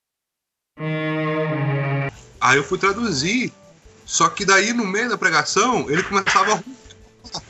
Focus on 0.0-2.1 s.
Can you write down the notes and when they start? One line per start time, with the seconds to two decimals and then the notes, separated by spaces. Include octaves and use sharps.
0.78 D#3
1.52 C#3